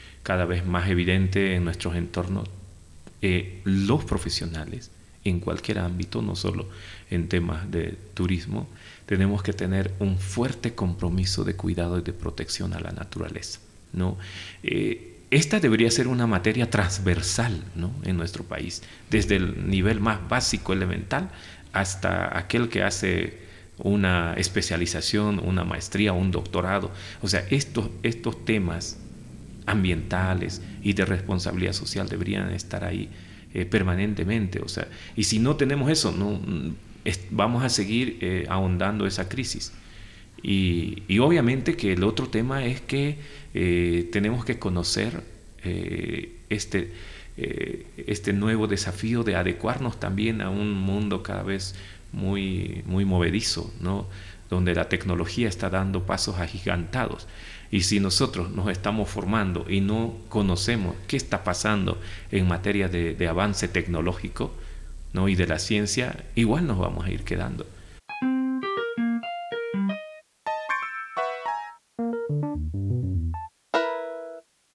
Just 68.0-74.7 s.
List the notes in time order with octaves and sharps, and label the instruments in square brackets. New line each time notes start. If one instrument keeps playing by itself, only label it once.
[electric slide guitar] G#5
C4
G4
A#4
A#3
F5
A#4
G3
D#5
[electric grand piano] D#5 A5
C6 C#6 G6 A6 C#7 D7
E6
B4 E5 F#5 C#6
G#5 A#5
[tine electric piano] A#3
A#4
D3
D4
D#2
G2
B2
F#2
E2
A5
[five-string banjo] E4 A#4 B4